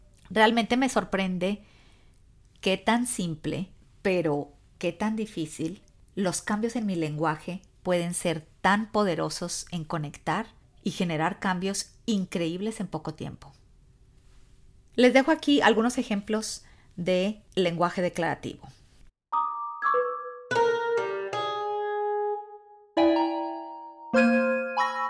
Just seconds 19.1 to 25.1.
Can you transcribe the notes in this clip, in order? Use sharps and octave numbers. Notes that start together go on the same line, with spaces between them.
A#5 D6 D#6
C#6 D6 E6 G#6
B4
A#4 B4
G3
G#4
E4 D5 E5 G5 G#5
A#5
A#3 C5 C6 F6 G#6 D#7
G#5 B5 C#6 E6 A#6